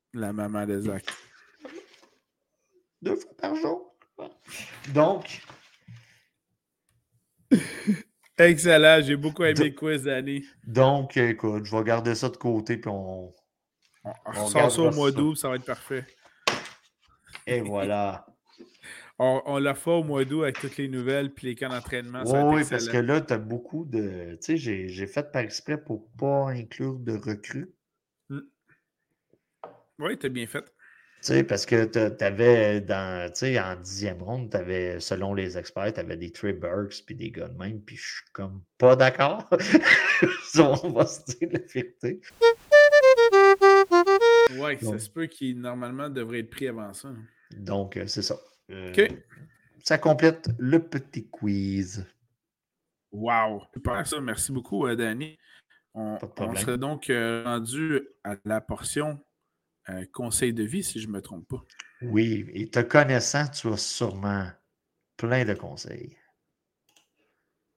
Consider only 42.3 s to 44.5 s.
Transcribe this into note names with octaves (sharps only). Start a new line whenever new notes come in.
A#4
D5
D5
C5
A#4
G4
G4
F4
G4
A#4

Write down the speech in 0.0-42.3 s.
La maman de Zach. Deux fois par jour. Donc. Excellent, j'ai beaucoup aimé le quiz, Danny. Donc, écoute, je vais garder ça de côté, puis on. On, sort ça au mois d'août, ça va être parfait. Et voilà. on, on la fait au mois d'août avec toutes les nouvelles puis les camps d'entraînement. Oui, parce que là, tu as beaucoup de. Tu sais, j'ai fait par exprès pour ne pas inclure de recrues. Oui, tu as bien fait. Sais, parce que tu avais dans, en dixième ronde, avais, selon les experts, tu avais des Trey Burks puis des gars de même, puis je suis comme pas d'accord. On va se dire la vérité.